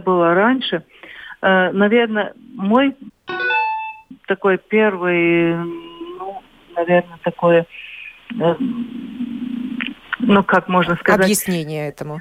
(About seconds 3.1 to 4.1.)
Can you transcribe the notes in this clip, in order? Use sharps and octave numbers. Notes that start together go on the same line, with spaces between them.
F#4
B4
A5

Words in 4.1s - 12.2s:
такой первый, наверное, такое, э, ну, как можно сказать... Объяснение этому.